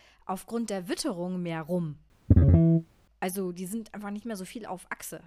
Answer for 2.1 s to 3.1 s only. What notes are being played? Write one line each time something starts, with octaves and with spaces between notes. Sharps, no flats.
F#2
E2
C#3
F2
E3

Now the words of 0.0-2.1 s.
aufgrund der Witterung mehr rum.